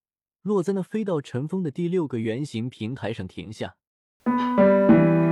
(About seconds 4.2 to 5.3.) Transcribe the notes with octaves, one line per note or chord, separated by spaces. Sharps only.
B3
G3
E3